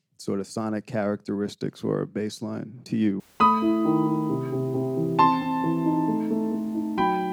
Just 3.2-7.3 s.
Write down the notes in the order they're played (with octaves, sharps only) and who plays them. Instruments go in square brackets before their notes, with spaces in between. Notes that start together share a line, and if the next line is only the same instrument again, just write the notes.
[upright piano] A3 [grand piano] B5 D#6
[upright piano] E4
D#3
E4
C3
C3
C3
E3
[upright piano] C4 [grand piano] A5 C6
[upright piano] C4
E3
D#4
A3
A3
A3
D#4
[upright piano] F#3 [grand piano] G5 B5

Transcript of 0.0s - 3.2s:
sort of sonic characteristics were of baseline to you?